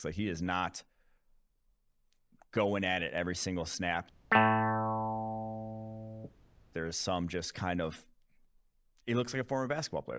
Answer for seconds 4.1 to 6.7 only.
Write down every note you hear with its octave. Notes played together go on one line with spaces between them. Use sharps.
A2 A3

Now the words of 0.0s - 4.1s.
Like he is not going at it every single snap.